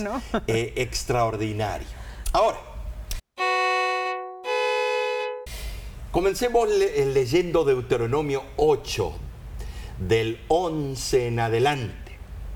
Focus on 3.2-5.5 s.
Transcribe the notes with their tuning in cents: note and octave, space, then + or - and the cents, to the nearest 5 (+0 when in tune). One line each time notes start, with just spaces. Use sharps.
F#4 +0 B4 +15
G#4 +45 B4 +20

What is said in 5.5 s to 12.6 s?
comencemos leyendo Deuteronomio 8, del 11 en adelante.